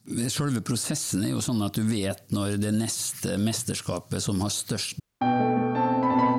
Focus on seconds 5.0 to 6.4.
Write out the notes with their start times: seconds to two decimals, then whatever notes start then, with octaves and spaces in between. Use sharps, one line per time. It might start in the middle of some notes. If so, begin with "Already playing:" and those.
5.21 B2 G5
5.39 A3
5.57 A3
5.75 C4 A5
5.93 C4
6.03 B5
6.10 B2 A5
6.19 B5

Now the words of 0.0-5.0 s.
Selve prosessen er jo sånn at du vet når det neste mesterskapet som har størst